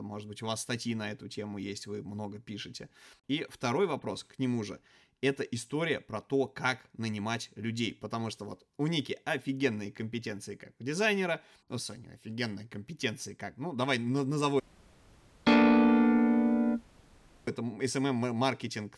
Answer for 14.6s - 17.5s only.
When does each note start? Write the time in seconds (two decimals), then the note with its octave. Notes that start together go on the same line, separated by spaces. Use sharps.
15.47 A#3 B3 D4 A4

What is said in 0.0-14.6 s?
может быть, у вас статьи на эту тему есть, вы много пишете. И второй вопрос к нему же это история про то, как нанимать людей. Потому что вот у Ники офигенные компетенции как дизайнера, у Сони офигенные компетенции как, ну, давай назову